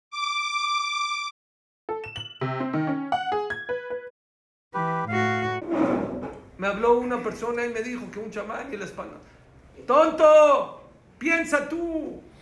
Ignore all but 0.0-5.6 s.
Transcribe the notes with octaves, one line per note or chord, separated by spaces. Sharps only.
D6
A4
E7
F#7
C3
C4
D#3
C#4
F#5
G#4
G#6
B4
B4
E3 G4 B4
A2 F#4 F5